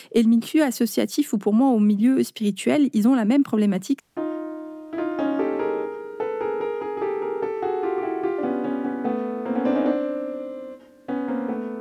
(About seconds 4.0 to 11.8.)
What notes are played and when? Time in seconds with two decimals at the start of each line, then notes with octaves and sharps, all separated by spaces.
4.17 D#4 F4
4.93 E4
4.98 D#4 F4
5.19 C#4 D#4
5.39 G4 A4
5.59 G#4 A#4
6.20 A4 B4
6.41 G#4 A#4
6.60 G#4 A#4
6.81 G#4 A#4
6.97 G#4
7.01 G4 A4
7.22 G#4 A#4
7.42 G4 A4
7.62 F#4 G#4
7.83 F4 G4
7.98 G4
8.03 E4 F#4
8.23 F4 G4
8.38 D4
8.43 B3 C#4
8.64 B3 C#4
8.84 B3 C#4
9.04 A3 B3
9.46 A#3 C4
9.55 B3 C#4
9.65 C4 D4
9.75 C#4 D#4
9.86 C4 D4
11.08 B3 C#4
11.28 A#3 C4
11.48 A3 B3